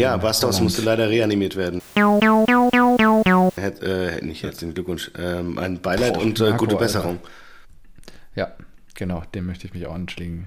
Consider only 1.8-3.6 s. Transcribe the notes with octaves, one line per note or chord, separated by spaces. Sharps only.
G#3
A3
B3
B3
A3
F#3